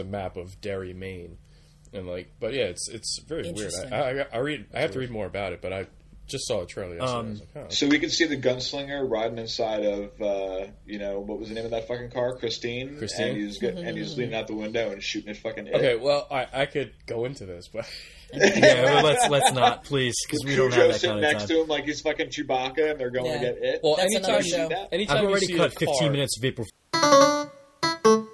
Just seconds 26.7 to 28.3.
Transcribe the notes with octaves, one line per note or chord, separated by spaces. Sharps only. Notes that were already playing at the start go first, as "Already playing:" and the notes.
E4
D4
C#4
D4
E4
A3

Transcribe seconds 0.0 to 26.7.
map of Derry, Maine, and like. But yeah, it's it's very weird. I, I, I read. I have to read more about it, but I just saw a trailer yesterday. I like, oh, So we could see the gunslinger riding inside of, uh, you know, what was the name of that fucking car? Christine. Christine? And he's, go- and he's leaning out the window and shooting at fucking. It. Okay, well, I, I could go into this, but yeah, but let's let's not, please, because we don't have Cujo that sitting kind of next time. to him like he's fucking Chewbacca, and they're going Yeah. to get it. well, That's anytime you, show. that? anytime I've you already see cut a 15 car- minutes of April